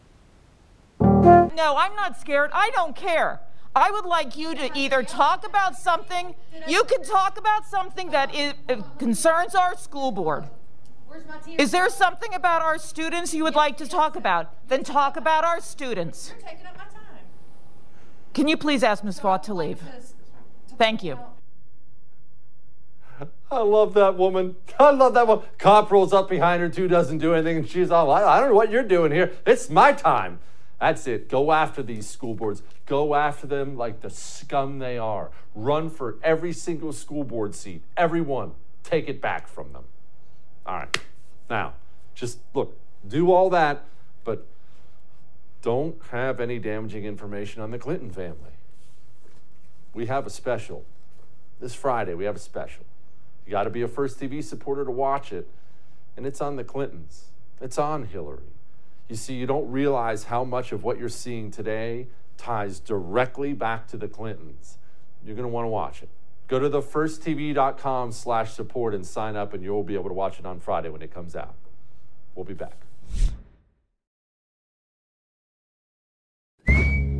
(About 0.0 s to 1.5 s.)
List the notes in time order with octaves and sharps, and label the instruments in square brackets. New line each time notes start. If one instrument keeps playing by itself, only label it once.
[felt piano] D#1 G3
[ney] F4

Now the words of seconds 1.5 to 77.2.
no, I'm not scared. I don't care. I would like you to either talk about something. You can talk about something that is, uh, concerns our school board. Is there something about our students you would like to talk about? Then talk about our students. You're taking up my time. Can you please ask Ms. Vaught to leave? Thank you. I love that woman. I love that woman. Cop rolls up behind her too, doesn't do anything, and she's all, I don't know what you're doing here. It's my time. That's it. Go after these school boards. Go after them like the scum they are. Run for every single school board seat. Everyone. Take it back from them. All right. Now, just look, do all that, but don't have any damaging information on the Clinton family. We have a special. This Friday, we have a special. You got to be a First TV supporter to watch it. And it's on the Clintons, it's on Hillary. You see, you don't realize how much of what you're seeing today ties directly back to the Clintons. You're going to want to watch it. Go to thefirsttv.com slash support and sign up, and you'll be able to watch it on Friday when it comes out. We'll be back.